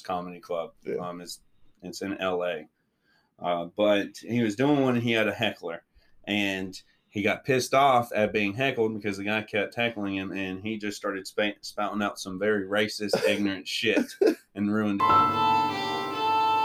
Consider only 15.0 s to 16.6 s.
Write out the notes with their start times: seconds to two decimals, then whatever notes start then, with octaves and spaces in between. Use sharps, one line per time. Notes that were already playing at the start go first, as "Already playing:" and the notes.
Already playing: A4 A5 B5 C6
15.09 E6
15.32 A4
15.72 G4
16.14 A4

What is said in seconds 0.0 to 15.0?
comedy club. Yeah. Um, it's it's in L.A. Uh, but he was doing one, and he had a heckler, and he got pissed off at being heckled because the guy kept heckling him, and he just started spa- spouting out some very racist, ignorant shit, and ruined